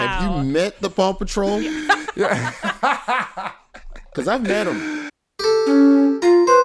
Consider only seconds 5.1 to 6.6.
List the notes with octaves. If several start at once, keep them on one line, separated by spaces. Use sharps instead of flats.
G4 A4
C#4
F4 A#5
B4 C5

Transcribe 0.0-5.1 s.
Have you met the Paw Patrol? Because I've met them.